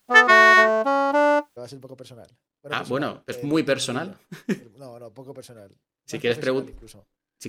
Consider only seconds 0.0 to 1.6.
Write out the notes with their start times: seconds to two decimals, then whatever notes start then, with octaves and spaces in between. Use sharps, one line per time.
0.10 B3 A4
0.28 A3 F#4
0.56 A3
0.85 C#4
1.13 D4